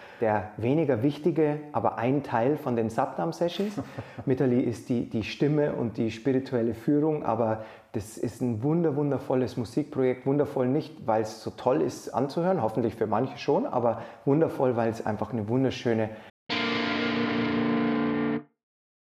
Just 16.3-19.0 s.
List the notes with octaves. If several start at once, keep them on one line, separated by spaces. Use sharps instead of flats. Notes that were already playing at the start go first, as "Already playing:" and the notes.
D3 A#3